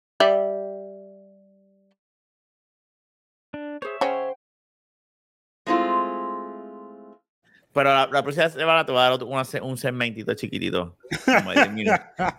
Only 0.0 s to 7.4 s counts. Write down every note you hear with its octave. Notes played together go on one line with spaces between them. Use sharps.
G3 D5 E5
D4
G#4 C5 C#5 E5
C#3 C#4 C5 F#5 G5
G#3 A3 C4 E4 F4